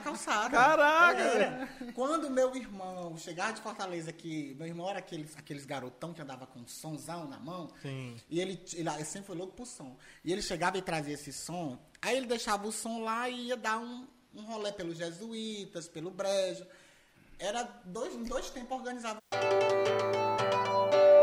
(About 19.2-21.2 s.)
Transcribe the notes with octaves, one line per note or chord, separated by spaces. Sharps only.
A2 G3 B3 G4
A4
G4
A4
G4
A2 G3 B3 A4
G4
A4
A2 G3 B3 D5
B4
D5
A2 G3 B3 D4